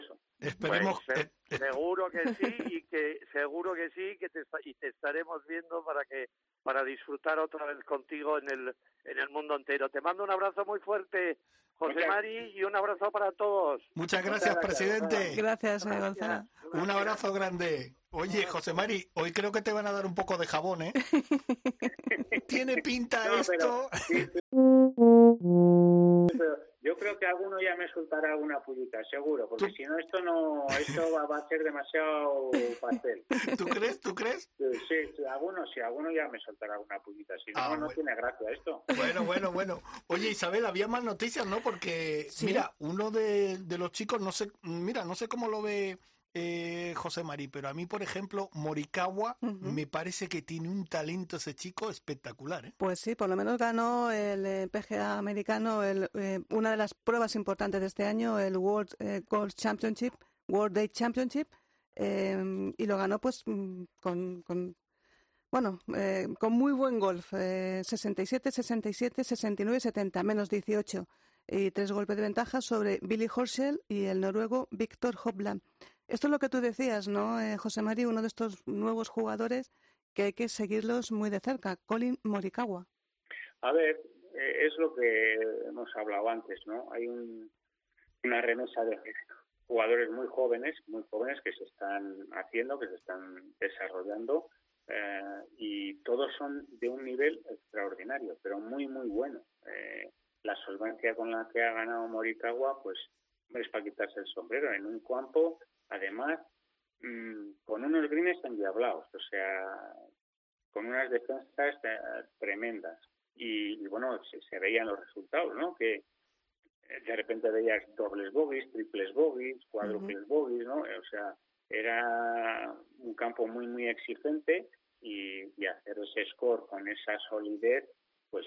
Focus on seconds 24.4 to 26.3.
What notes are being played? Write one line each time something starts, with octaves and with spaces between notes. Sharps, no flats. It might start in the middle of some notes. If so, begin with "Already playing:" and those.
C4
A#3
F3